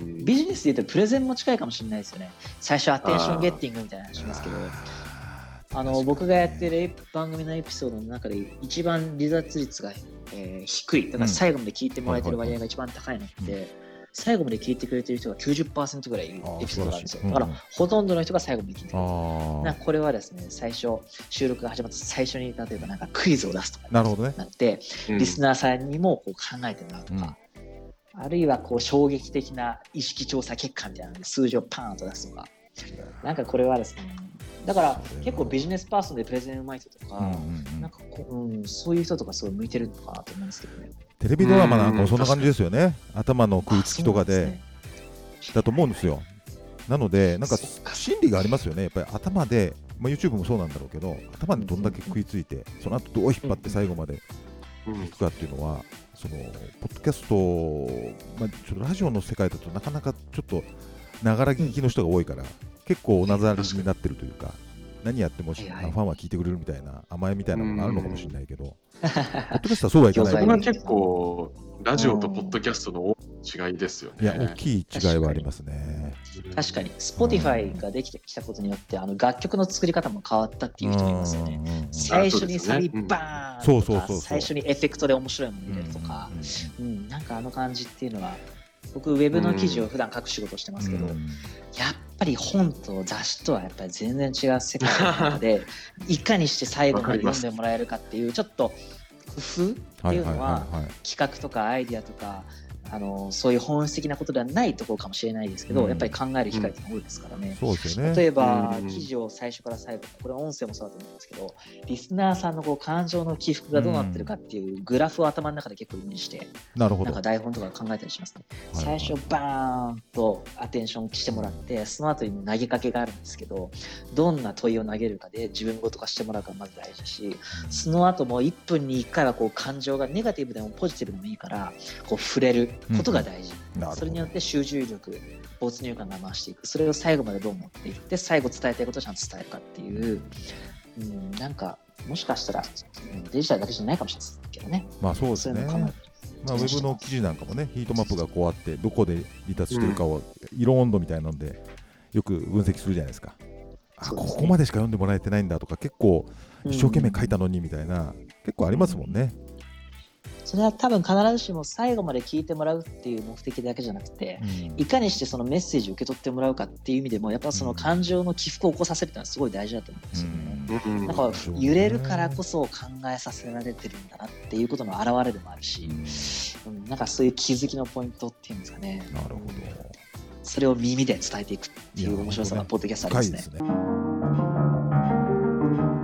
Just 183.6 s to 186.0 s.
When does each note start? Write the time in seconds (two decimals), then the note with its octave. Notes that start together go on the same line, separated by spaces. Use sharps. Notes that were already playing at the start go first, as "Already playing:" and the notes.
Already playing: D#3
183.69 F#2
183.87 A#3
184.04 D#3
184.22 D2
184.39 F3
184.56 D2
184.75 D2
184.91 C#2
185.09 A#3
185.26 G3
185.43 A#3
185.61 D3
185.78 D#2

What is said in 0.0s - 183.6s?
うんビジネスで言うとプレゼンも近いかもしれないですよね。最初アテンションゲッティングみたいな話しますけど、あの、僕がやってる番組のエピソードの中で一番離脱率が、えー低い。だから最後まで聞いてもらえてる割合が一番高いのって、最後まで聞いてくれてる人が90%ぐらいいるエピソードがあるんですよ。だから、ほとんどの人が最後まで聞いてくれてなこれはですね、最初、収録が始まった最初に、例えばなんかクイズを出すとかーなるほどね。なって、うん。リスナーさんにもこう考えてもらうとか、あるいはこう衝撃的な意識調査結果みたいなので数字をパーンと出すとか、なんかこれはですね、だから結構ビジネスパーソンでプレゼンうまい人とか、なんかこう、うん、そういう人とかすごい向いてるのかなと思うんですけどね。テレビドラマなんかもそんな感じですよね。頭の食いつきとかで、だと思うんですよ。なので、なんか心理がありますよね。やっぱり頭で、まあ、YouTube もそうなんだろうけど、頭でどんだけ食いついて、その後どう引っ張って最後まで うんいくかっていうのは、そのポッドキャスト、まあ、ちょっとラジオの世界だとなかなかちょっとながら聞きの人が多いから、結構おなざりになってるというか、何やってもし、はいはい。ファンは聞いてくれるみたいな甘えみたいなものがあるのかもしれないけど、ポッドキャストはそうはいかない。そこが結構、ラジオとポッドキャストの違いですよね。いや、大きい違いはありますね。確かに、Spotify ができてきたことによって、あの楽曲の作り方も変わったっていう人もいますよね。最初にサビバーンそうとかそうそう。最初にエフェクトで面白いもの入れるとか、うん、なんかあの感じっていうのは、僕、ウェブの記事を普段書く仕事をしてますけど、うん。やっぱり本と雑誌とはやっぱり全然違う世界の中で、いかにして最後まで読んでもらえるかっていう、ちょっと工夫っていうのは、はい。企画とかアイディアとか、ああのそういう本質的なことではないところかもしれないですけど、うんやっぱり考える機会って多いですからね。そうですよね。例えば、うん記事を最初から最後これ音声もそうだと思うんですけどリスナーさんのこう感情の起伏がどうなってるかっていうグラフを頭の中で結構イメージしてなるほど。なんか台本とか考えたりしますね。はいはい最初バーンとアテンションしてもらってその後に投げかけがあるんですけどどんな問いを投げるかで自分ごと化してもらうかがまず大事だし その後も1分に1回はこう感情がネガティブでもポジティブでもいいから こう触れることが大事、なるほど。それによって集中力没入感が増していく。それを最後までどう持っていって最後伝えたいことをちゃんと伝えるかっていう、うん、なんかもしかしたら、うんデジタルだけじゃないかもしれないですけどね。まあそうですね。まあ、ウェブの記事なんかもね、ヒートマップがこうあって、どこで離脱してるかを、色温度みたいなので、よく分析するじゃないですか。あ、ね。ここまでしか読んでもらえてないんだとか、結構、一生懸命書いたのにみたいな、結構ありますもんね。それは多分必ずしも最後まで聞いてもらうっていう目的だけじゃなくて、うんいかにしてそのメッセージを受け取ってもらうかっていう意味でも、やっぱその感情の起伏を起こさせるっていうのはすごい大事だと思うんですよね。うんなんか揺れるからこそ考えさせられてるんだなっていうことの表れでもあるし、うん、なんかそういう気づきのポイントっていうんですかね。なるほど。それを耳で伝えていくっていう面白さがポッドキャストあり深ますね。